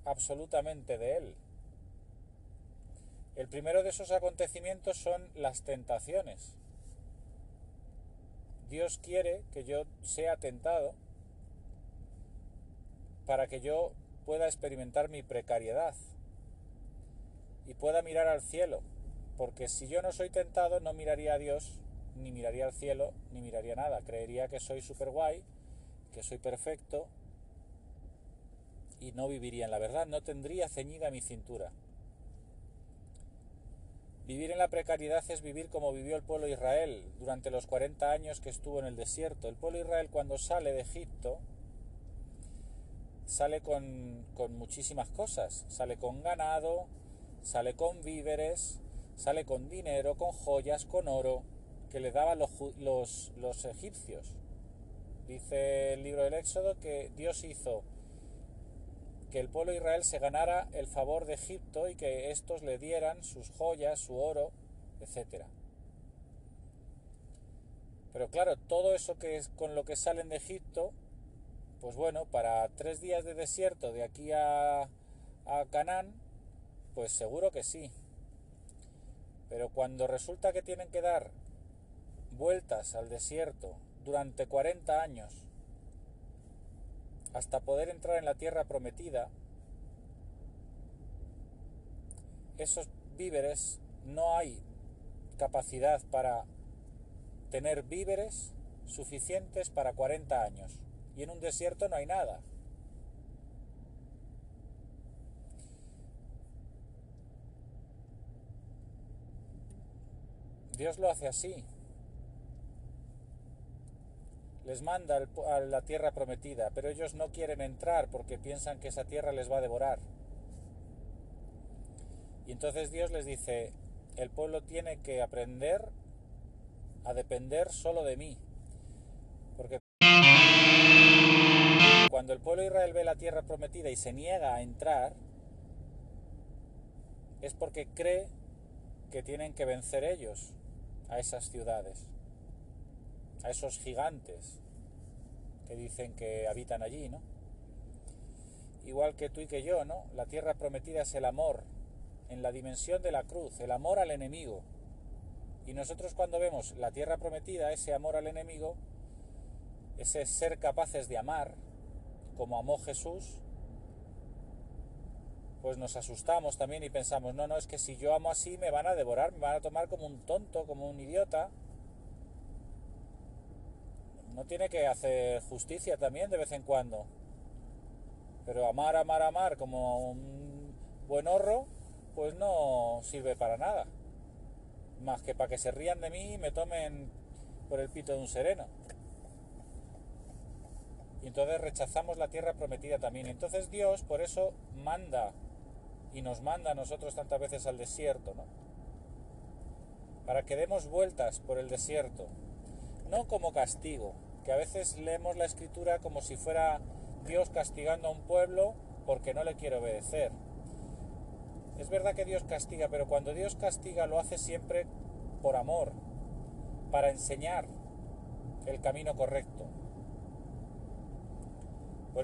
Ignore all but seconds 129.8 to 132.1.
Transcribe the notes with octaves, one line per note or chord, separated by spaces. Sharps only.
F3
C#3
D#3 E4
F3 A3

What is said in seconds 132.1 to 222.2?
cuando el pueblo de Israel ve la tierra prometida y se niega a entrar, es porque cree que tienen que vencer ellos a esas ciudades, a esos gigantes que dicen que habitan allí, ¿no? Igual que tú y que yo, ¿no? La tierra prometida es el amor, en la dimensión de la cruz, el amor al enemigo. Y nosotros cuando vemos la tierra prometida, ese amor al enemigo, ese ser capaces de amar, como amó Jesús, pues nos asustamos también y pensamos, no, no, es que si yo amo así me van a devorar, me van a tomar como un tonto, como un idiota. No tiene que hacer justicia también de vez en cuando. Pero amar, amar, amar como un buen horro, pues no sirve para nada. Más que para que se rían de mí y me tomen por el pito de un sereno. Y entonces rechazamos la tierra prometida también. Entonces Dios por eso manda y nos manda a nosotros tantas veces al desierto, ¿no? Para que demos vueltas por el desierto, no como castigo, que a veces leemos la escritura como si fuera Dios castigando a un pueblo porque no le quiere obedecer. Es verdad que Dios castiga, pero cuando Dios castiga lo hace siempre por amor, para enseñar el camino correcto. Por